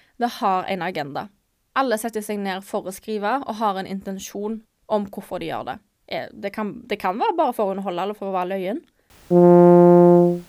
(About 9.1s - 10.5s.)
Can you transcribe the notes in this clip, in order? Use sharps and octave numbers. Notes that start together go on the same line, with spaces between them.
F3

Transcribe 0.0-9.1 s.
det har en agenda. Alle setter seg ned for å skrive og har en intensjon om hvorfor de gjør det. Det kan, det kan være bare for å underholde eller for å være løyen.